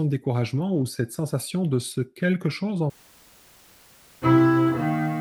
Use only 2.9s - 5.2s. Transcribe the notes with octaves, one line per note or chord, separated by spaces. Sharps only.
C3 E4
D#3 A#3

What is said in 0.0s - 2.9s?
de découragement ou cette sensation de ce quelque chose en